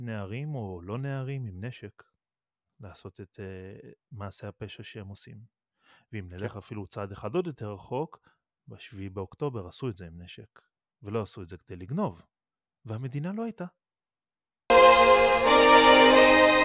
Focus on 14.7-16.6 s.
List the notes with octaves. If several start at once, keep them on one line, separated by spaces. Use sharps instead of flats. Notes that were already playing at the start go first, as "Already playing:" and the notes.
Already playing: A#3 F4 G#4 C5
C4 D#4 G#4 A#4 D5
C5 D#5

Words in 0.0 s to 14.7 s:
נערים או לא נערים עם נשק לעשות את אה, מעשה הפשע שהם עושים. ואם נלך אפילו צעד אחד עוד יותר רחוק, ב-7 באוקטובר עשו את זה עם נשק, ולא עשו את זה כדי לגנוב, והמדינה לא הייתה.